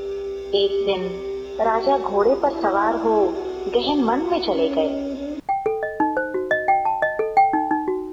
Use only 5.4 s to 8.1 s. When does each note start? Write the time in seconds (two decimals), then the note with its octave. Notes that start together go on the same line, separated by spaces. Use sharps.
5.49 G5
5.66 A4
5.83 D#5
6.00 D#4
6.17 C5
6.34 F#4
6.51 D#5
6.68 G5
6.85 A5
7.02 D#5
7.19 A4
7.37 G5
7.53 D#4
7.71 D#4
7.88 F#4